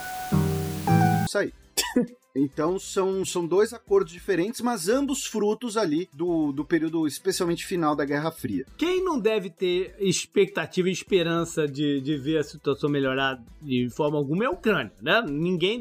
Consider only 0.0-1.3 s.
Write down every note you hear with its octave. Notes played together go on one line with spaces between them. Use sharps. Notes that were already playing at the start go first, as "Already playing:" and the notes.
Already playing: F#5
F#2 D#3 G3
A2 E3 G#3 G5
F#5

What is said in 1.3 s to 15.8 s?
sair. Então são, são dois acordos diferentes, mas ambos frutos ali do, do período especialmente final da Guerra Fria. Quem não deve ter expectativa e esperança de, de ver a situação melhorar de forma alguma é a Ucrânia, né? Ninguém